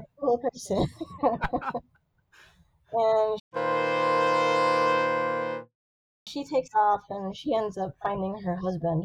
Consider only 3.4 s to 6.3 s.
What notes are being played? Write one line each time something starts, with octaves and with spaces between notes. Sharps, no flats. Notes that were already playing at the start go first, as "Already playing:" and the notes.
A#2 D#3 A#3 B4 C5